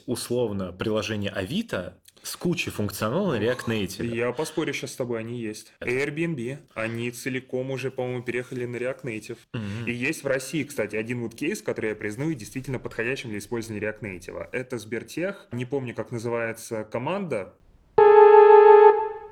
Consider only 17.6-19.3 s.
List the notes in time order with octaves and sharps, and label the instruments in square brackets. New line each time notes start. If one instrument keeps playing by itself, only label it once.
[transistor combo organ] G#4 A4